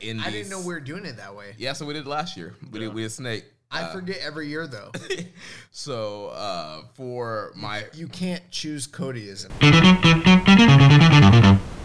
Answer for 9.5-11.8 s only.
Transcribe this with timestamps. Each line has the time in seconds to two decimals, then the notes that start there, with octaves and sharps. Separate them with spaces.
9.63 D3
9.73 E3
9.84 F#3
10.04 E3
10.26 F#3
10.48 G3
10.59 A#3
10.68 C#3
10.80 C#3
10.90 D3
11.01 E3
11.12 D3
11.22 G2
11.33 A#2
11.43 G2